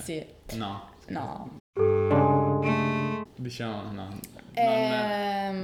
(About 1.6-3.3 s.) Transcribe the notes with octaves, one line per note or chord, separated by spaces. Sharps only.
G2 G4 A4
C#3 G#3 D4
A3